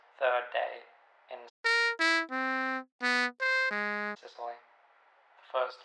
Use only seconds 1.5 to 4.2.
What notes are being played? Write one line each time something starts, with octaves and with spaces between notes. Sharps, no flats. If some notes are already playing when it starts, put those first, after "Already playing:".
A#4
E4
C4
B3
C5
G#3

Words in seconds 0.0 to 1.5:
third day in